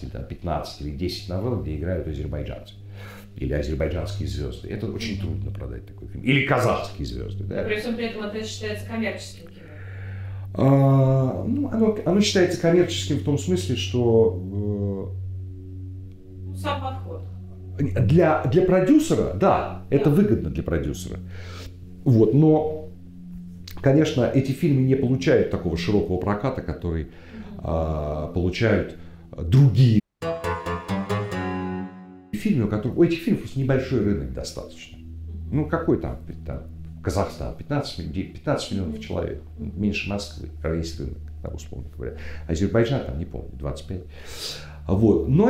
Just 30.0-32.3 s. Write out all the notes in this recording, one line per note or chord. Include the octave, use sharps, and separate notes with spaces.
E2 E3
F2 F3
F2 F3
G2 G3
G#2 G#3
F#2 F#3